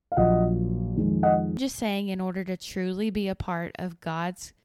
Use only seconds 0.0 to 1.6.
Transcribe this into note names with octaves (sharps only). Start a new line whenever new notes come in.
F5
A#1 A#2 F#3 D#5 F#5
F2 D#3 G#3
D#5 F#5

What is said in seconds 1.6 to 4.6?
just saying, in order to truly be a part of God's